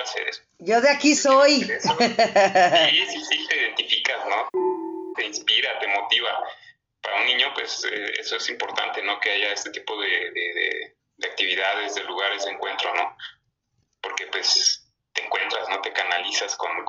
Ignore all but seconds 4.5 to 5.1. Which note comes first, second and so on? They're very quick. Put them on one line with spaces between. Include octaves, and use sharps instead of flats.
F#4 A5 E4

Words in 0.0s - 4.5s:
hacer eso. Yo de aquí soy. Sí, sí, sí, te identificas, ¿no?